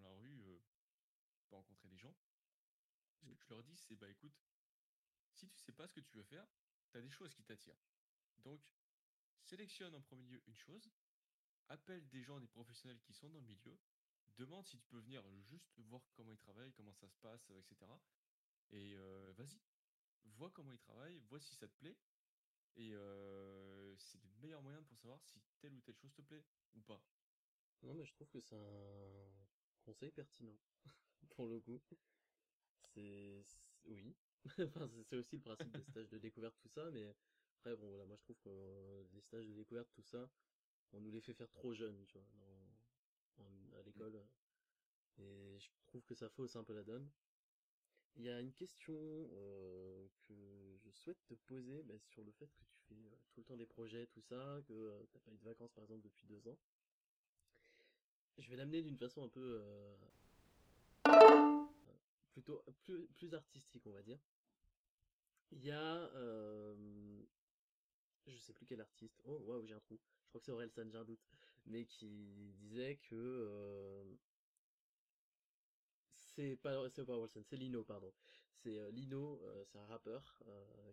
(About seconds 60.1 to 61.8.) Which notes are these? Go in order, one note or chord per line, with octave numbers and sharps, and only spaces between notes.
D4
E5
A4
D4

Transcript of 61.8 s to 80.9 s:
plutôt plus, plus artistique, on va dire. Il y a, je sais plus quel artiste, oh waouh j'ai un trou, je crois que c'est Orelsan, j'ai un doute, mais qui disait que euh, c'est pas c'est pas c'est Lino pardon. C'est euh, Lino, euh, c'est un rappeur euh,